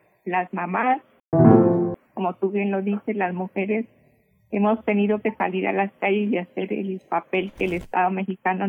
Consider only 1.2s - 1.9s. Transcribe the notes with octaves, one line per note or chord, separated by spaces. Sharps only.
E3
B2
A2
F3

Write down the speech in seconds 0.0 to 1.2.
las mamás,